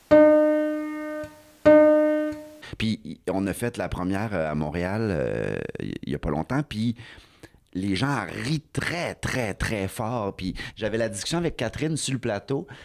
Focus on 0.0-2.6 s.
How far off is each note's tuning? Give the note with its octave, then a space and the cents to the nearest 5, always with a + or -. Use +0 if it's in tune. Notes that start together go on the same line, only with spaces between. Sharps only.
D#4 -40
D#4 -40